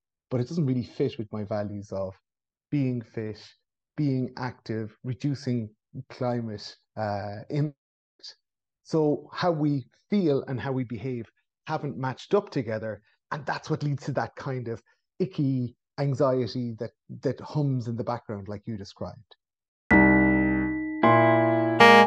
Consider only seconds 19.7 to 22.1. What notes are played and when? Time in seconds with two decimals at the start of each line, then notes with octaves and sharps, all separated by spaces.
19.91 C2 D#4 A#5 B6
21.03 A#2 E4 C6
21.80 G#3 A#3 G#5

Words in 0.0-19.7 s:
but it doesn't really fit with my values of being fit, being active, reducing climate uh, impact. So how we feel and how we behave haven't matched up together. And that's what leads to that kind of icky anxiety that that hums in the background like you described